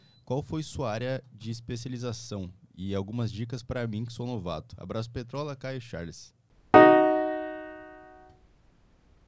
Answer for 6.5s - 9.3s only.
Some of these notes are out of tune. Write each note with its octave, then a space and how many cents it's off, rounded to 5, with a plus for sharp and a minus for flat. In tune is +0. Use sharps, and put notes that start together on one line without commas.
D#4 +0 F#4 +10 D#5 +0